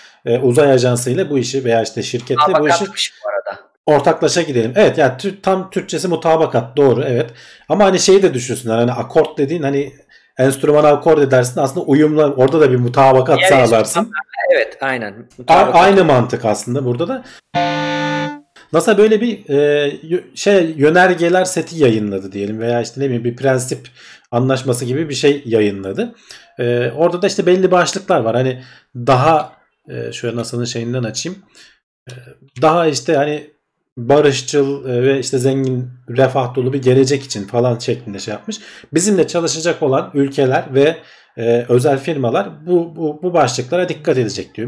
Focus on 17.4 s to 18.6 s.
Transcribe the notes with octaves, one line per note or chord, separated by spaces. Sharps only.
D#3 D4 C5 F5